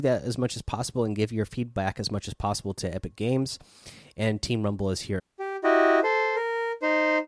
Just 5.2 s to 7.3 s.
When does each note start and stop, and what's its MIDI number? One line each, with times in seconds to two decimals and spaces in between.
5.39 5.56 67
5.64 6.00 64
5.64 6.00 66
5.64 6.00 67
5.64 6.00 75
6.03 6.36 69
6.03 6.36 72
6.36 6.72 70
6.82 7.18 63
6.82 7.18 72